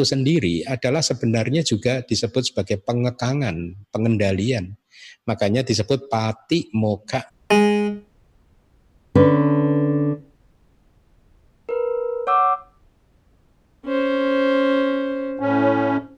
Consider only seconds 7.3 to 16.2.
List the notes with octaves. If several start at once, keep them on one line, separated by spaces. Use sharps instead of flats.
G#3
D3 C#4 B4
A#4 B4
C#5 F#5 D6 E6
C#4 C5
A2 C#4